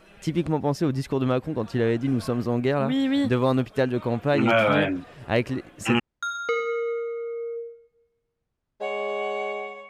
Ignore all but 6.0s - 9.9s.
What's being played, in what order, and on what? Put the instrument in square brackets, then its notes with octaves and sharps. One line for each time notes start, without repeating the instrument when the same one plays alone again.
[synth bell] F6
A#4
[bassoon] G#3 [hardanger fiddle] C#5 [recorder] F#5